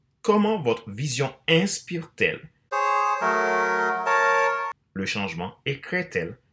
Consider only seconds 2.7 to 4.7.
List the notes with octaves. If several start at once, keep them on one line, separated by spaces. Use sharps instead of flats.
G#4 C5 C#5
F#3 A3 A#4
A#4 C#5 A5